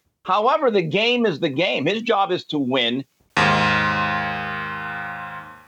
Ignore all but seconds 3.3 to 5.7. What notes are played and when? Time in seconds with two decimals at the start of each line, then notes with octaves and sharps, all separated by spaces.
3.37 D#2 G#2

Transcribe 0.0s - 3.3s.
However, the game is the game. His job is to win